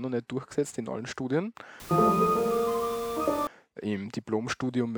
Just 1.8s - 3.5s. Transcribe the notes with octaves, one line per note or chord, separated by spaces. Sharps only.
F3 D#6
A3
G3
A3
A#3
D6
C6
C6
D6
D#4 D#6
D4 D6